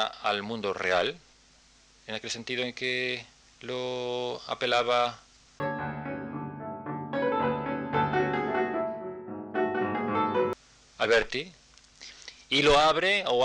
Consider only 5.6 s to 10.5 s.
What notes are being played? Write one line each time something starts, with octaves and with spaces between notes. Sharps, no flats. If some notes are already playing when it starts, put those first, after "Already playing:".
Already playing: D3 C#5
D2
C#4
D3
A3
D3
C#4 C#5
B4
A4
D2 B4
C#4
D2 A4
F#4
C#4
G#4
A3
F#4
A3 E4
F#3
G#2
A3 F#4
F#4
G#2
G#4
G#2
A4
F#3 B4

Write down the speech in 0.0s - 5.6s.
al mundo real, en aquel sentido en que lo apelaba